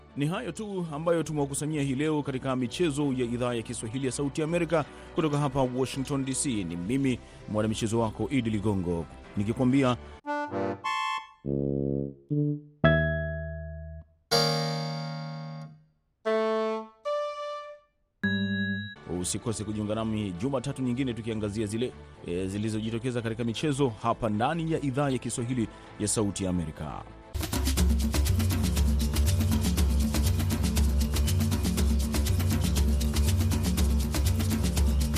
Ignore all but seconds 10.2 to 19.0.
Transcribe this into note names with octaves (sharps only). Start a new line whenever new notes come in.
D4
G2 A#2
A5 C6 C#6
C#2
D3
D#2 E5 G#6
D#3 A#3 C#4 D5 A#5
A3
D5
G#2 G3 G#6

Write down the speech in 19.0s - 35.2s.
usikose kujiunga nami Jumatatu nyingine tukiangazia zile e, zilizojitokeza katika michezo hapa ndani ya idhaa ya Kiswahili ya Sauti ya Amerika.